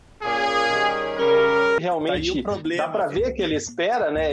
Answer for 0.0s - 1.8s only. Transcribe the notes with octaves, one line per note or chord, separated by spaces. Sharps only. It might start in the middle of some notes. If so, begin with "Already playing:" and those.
A#2 A#3 C#4 G#4
D#3 G3 C#4
C#3 G3 C#4 A#4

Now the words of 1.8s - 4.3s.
Realmente tá problema, dá para ver que ele espera, né?